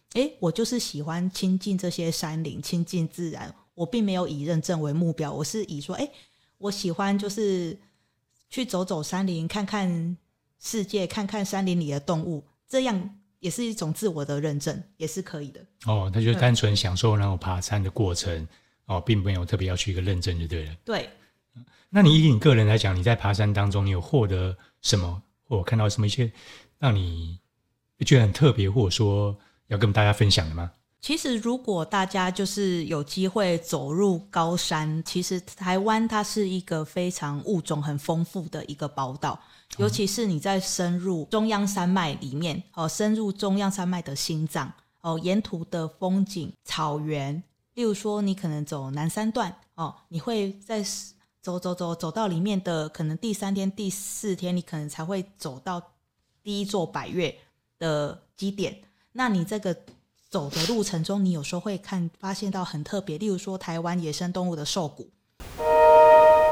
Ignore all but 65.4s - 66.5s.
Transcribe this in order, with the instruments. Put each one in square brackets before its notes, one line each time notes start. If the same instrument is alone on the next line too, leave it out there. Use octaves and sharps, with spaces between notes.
[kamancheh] A#4 D#5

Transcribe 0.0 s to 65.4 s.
诶，我就是喜欢亲近这些山林，亲近自然，我并没有以认证为目标，我是以说，诶，我喜欢就是去走走山林，看看世界，看看山林里的动物，这样也是一种自我的认证，也是可以的。哦，他就单纯享受那种爬山的过程，哦，并没有特别要去一个认证就对了。对。那你以你个人来讲，你在爬山当中，你有获得什么，或看到什么一些让你觉得很特别，或者说要跟大家分享的吗？其实，如果大家就是有机会走入高山，其实台湾它是一个非常物种很丰富的一个宝岛。尤其是你在深入中央山脉里面哦，深入中央山脉的心脏哦，沿途的风景、草原，例如说你可能走南三段哦，你会在走走走走到里面的可能第三天、第四天，你可能才会走到第一座百岳的基点。那你这个。走的路程中，你有时候会看发现到很特别，例如说台湾野生动物的兽骨、